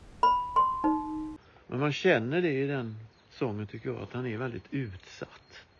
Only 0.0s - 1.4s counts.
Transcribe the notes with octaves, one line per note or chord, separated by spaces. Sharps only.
B5
C6
D#4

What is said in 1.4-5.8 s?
Men man känner det i den sången tycker jag att han är väldigt utsatt.